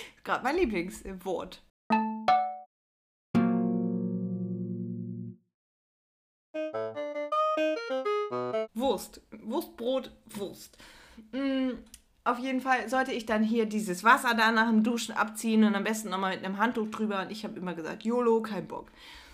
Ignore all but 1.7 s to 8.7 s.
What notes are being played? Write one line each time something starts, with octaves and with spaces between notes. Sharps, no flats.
A3 A5
D5 F#5 D6 E6
A#2 F3 F#3 A#3
D#4
A2
D4
D4
D#5
D#4
A#4
C4
G#4
B2
A3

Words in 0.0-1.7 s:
Gerade mein Lieblingswort.